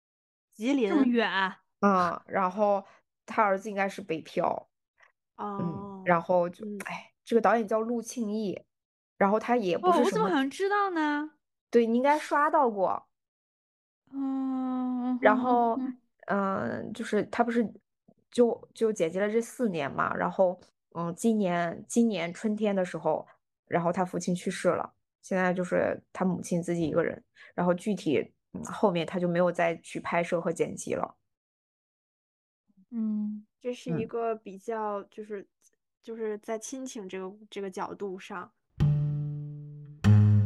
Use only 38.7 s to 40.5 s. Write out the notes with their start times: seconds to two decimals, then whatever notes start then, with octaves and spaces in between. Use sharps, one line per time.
38.80 D3
40.04 G#2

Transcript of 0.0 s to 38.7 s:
吉林这么远，嗯，然后他儿子应该是北漂，哦，然后就，哎，这个导演叫陆庆义，然后他也不是我怎么好像知道呢？对你应该刷到过，嗯，然后，嗯，就是他不是就就剪辑了这四年嘛，然后。嗯，今年今年春天的时候，然后他父亲去世了，现在就是他母亲自己一个人，然后具体后面他就没有再去拍摄和剪辑了。嗯，这是一个比较就是就是在亲情这个这个角度上，